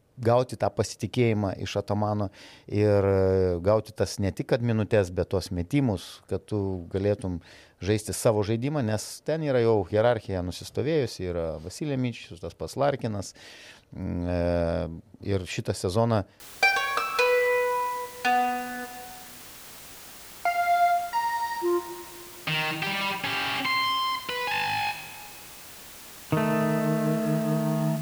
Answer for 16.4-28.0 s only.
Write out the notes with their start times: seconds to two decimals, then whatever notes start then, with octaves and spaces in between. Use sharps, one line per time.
16.63 G5
16.76 C#5
16.97 E6
17.19 B4
18.25 B3
20.45 F5
21.13 A#5
21.62 F4
22.48 D#3
22.83 G3 G4
23.25 C#4 G4
23.66 C6
24.30 B4
24.47 G#5 A5
26.32 D#3 A3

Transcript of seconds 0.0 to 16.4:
gauti tą pasitikėjimą iš Atamano ir e, gauti tas ne tik kad minutės, bet tuos metimus, kad tu galėtum žaisti savo žaidimą, nes ten yra jau hierarchija nusistovėjusi, yra Vasilė Myčius, tas paslarkinas. E, ir šitą sezoną